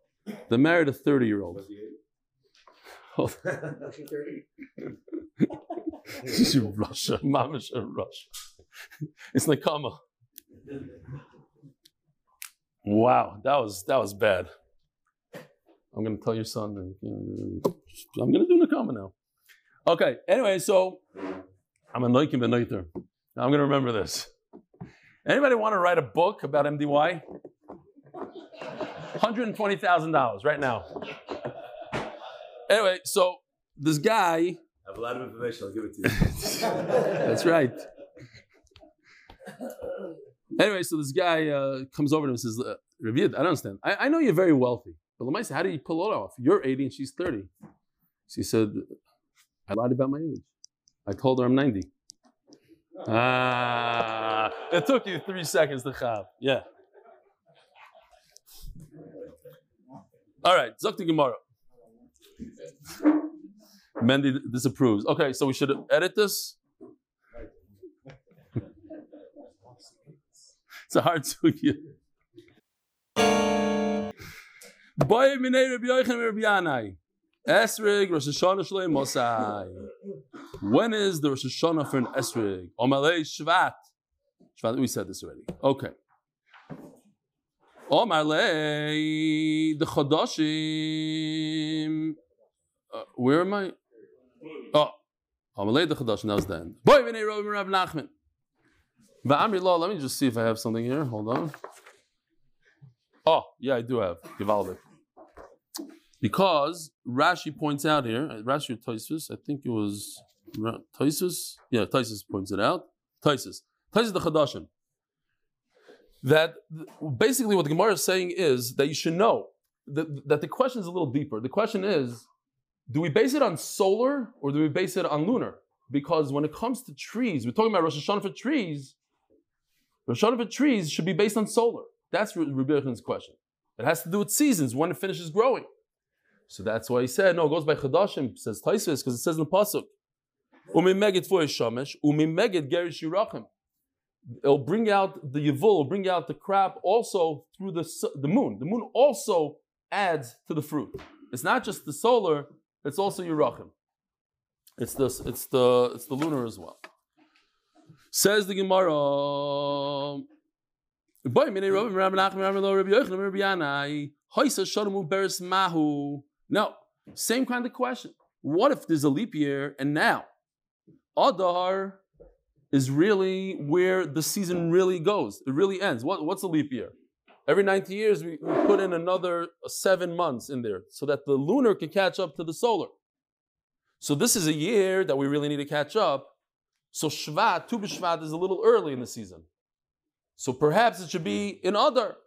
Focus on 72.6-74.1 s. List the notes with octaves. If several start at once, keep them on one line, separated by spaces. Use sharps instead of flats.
C#2 D3 A#3 C#5 C#6